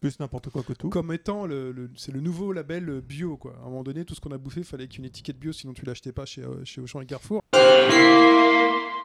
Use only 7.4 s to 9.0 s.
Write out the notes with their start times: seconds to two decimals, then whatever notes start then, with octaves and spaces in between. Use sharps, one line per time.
7.53 C#3 G4 C5 F6 F#6
7.89 A#3 E4 C6 B6 C7